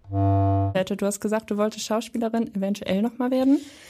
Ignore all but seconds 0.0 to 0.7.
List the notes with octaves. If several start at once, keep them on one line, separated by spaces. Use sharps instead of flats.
G2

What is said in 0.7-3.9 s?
hätte? Du hast gesagt, du wolltest Schauspielerin eventuell noch mal werden.